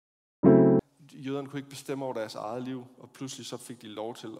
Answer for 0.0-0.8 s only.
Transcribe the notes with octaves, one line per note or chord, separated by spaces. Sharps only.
C#3 F#3 A3 C4 E4